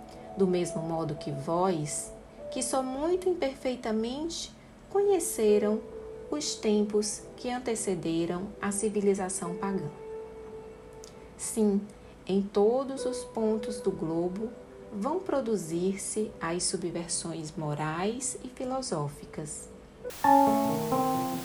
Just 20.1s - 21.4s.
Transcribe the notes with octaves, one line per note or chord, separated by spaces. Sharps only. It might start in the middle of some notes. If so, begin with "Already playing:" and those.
C#4 A5
A3
D#3
C4
F3